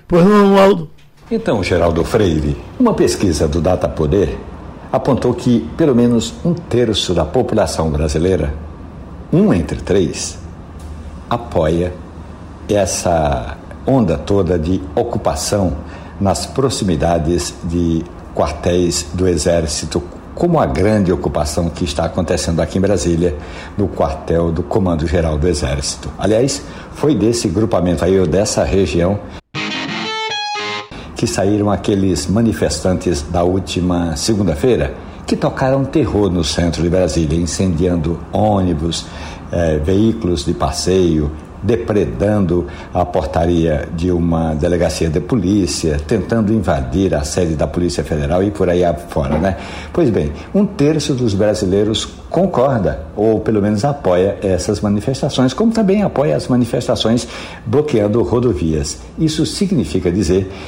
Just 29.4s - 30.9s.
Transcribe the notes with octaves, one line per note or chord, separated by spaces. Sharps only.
D#3 G#3
F2 D#4
F2 A2
A4
G#5
G#4 C5